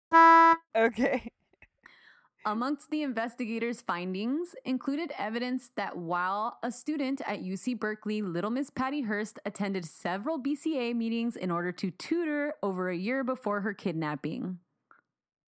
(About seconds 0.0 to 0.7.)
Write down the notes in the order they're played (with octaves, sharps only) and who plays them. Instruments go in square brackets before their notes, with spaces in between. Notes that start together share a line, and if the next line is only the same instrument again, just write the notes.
[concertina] E4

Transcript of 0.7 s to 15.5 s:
Okay. Amongst the investigators' findings included evidence that while a student at UC Berkeley, Little Miss Patty Hearst attended several BCA meetings in order to tutor over a year before her kidnapping.